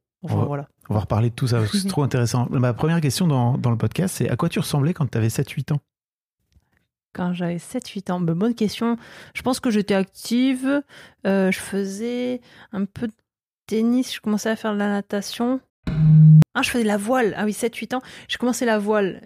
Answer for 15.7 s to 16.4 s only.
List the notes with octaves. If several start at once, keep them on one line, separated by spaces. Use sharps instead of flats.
D#3